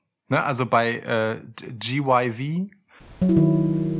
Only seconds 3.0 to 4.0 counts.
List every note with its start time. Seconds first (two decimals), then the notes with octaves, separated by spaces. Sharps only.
3.22 F#3
3.29 E4
3.37 D#3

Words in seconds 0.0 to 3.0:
Ne, also bei äh, GYV